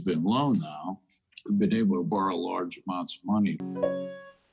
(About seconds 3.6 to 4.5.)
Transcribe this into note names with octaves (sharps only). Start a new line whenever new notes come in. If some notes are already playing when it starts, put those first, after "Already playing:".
Already playing: C#3 F#3
B4
C#5